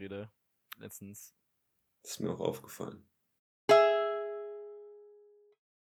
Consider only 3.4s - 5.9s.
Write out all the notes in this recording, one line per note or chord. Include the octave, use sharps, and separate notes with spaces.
G#4 E5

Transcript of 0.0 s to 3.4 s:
rede. Letztens. Das ist mir auch aufgefallen.